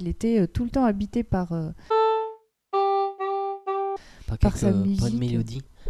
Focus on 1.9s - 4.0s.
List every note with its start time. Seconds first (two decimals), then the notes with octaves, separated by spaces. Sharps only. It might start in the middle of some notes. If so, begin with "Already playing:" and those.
Already playing: A4
2.73 G4
3.20 G4
3.67 G4